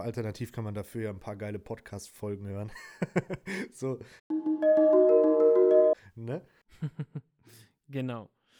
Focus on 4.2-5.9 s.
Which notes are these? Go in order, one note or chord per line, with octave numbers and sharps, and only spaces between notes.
D#4
D#4
D#5
D#4
F#4
A#4
D#4
A#4
F#4
D#5